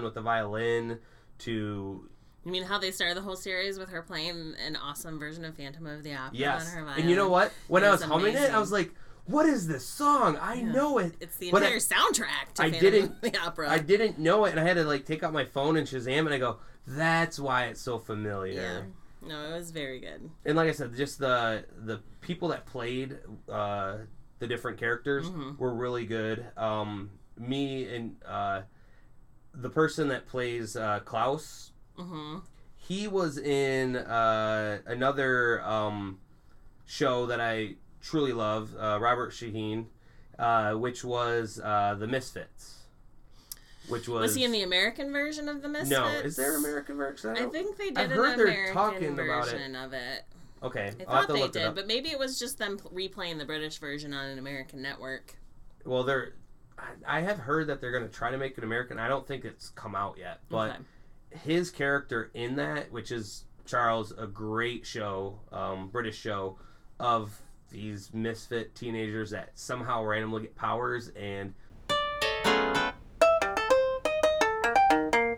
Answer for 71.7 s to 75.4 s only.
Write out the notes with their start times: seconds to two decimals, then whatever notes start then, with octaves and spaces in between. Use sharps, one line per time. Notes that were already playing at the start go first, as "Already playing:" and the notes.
71.89 D5
72.21 A4 C#5 D#5 E5
72.44 F#3 A3 B3 C#4 F4 G#4
72.75 A4 B4 G5
73.21 E5
73.42 G3
73.57 A4
73.70 C5
74.05 D#5
74.23 D#5
74.41 A4
74.64 A#3
74.76 G5
74.90 D#3
75.13 A#3